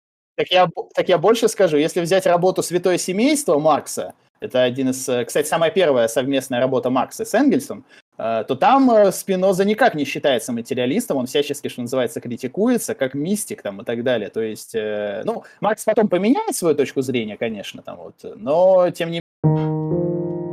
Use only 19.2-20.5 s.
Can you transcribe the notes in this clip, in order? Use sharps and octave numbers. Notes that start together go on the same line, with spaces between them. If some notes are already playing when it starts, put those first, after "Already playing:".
D#3
F3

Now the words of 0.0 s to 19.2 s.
Так я, так я больше скажу, если взять работу «Святое семейство» Маркса, это один из, э, кстати, самая первая совместная работа Маркса с Энгельсом, то там э, Спиноза никак не считается материалистом, он всячески, что называется, критикуется, как мистик там и так далее. То есть, ну, Маркс потом поменяет свою точку зрения, конечно, там вот, но, тем не